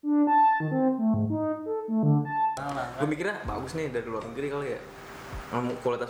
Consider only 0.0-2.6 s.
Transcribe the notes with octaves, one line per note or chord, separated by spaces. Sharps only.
D4
A5
D#3
C4
A3
G#2
D#4
A4
A3
D3
A5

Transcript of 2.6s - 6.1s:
Malang, kan? Gue mikirnya bagus nih dari luar negeri kali ya. Kualitas